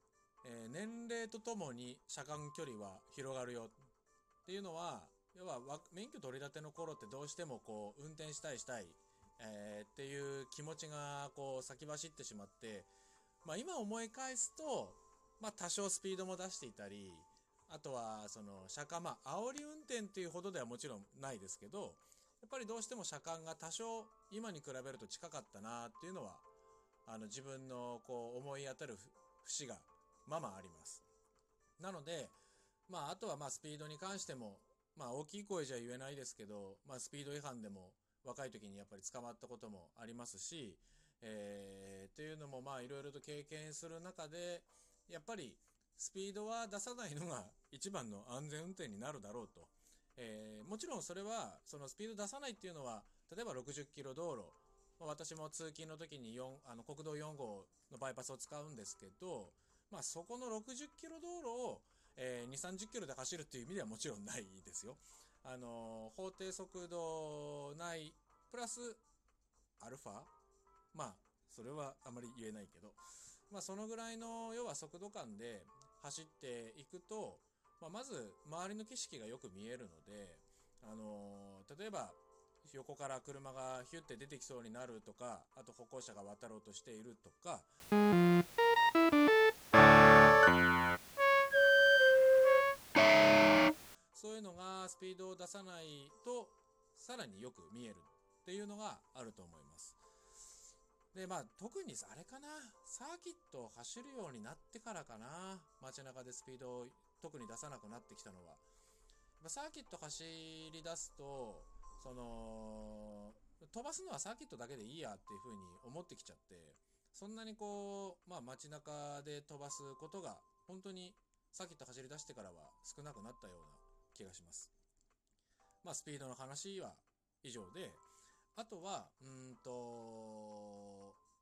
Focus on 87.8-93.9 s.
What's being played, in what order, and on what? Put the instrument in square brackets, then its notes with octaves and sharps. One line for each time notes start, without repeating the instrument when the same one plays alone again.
[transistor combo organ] G#3
F3
A#4
A#5
E4
D4
A4
[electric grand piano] D2 A2 [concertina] A4 C#5 D5
[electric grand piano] F2 F#6
[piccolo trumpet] C#5
[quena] C#5 [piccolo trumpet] G6
[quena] C5
[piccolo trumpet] C#5
[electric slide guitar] D#4 C#5 E5